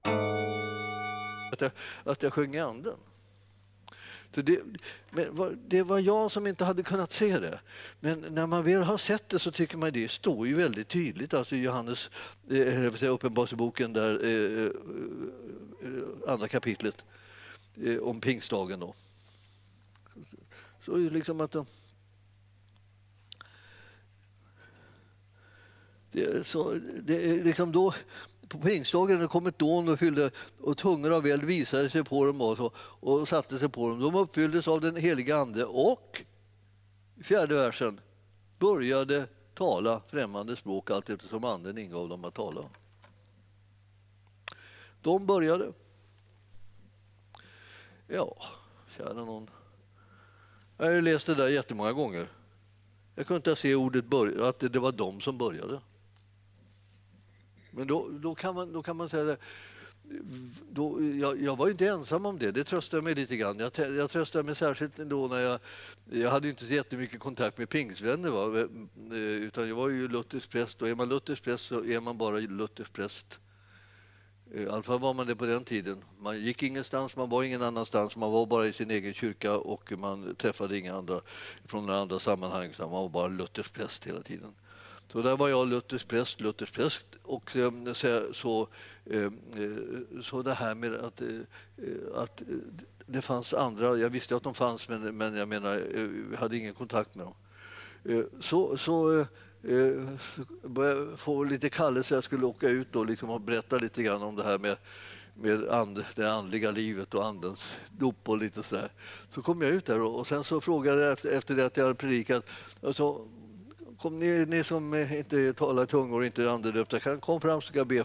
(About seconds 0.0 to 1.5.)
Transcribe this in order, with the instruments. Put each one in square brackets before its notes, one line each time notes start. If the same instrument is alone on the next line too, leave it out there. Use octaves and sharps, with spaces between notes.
[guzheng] G#2 A3 [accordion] F#5 D6